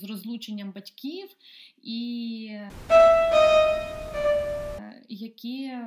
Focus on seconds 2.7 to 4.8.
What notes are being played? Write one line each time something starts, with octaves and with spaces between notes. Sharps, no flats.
E5
D#5
D5